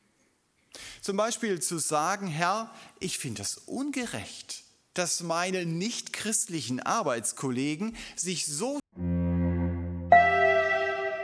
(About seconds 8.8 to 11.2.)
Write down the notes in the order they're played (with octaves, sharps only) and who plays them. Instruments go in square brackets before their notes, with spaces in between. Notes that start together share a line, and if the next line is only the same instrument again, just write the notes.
[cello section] F2
[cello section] G4 E5 [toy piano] F5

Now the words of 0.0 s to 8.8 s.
Zum Beispiel zu sagen, Herr, ich finde das ungerecht, dass meine nichtchristlichen Arbeitskollegen sich so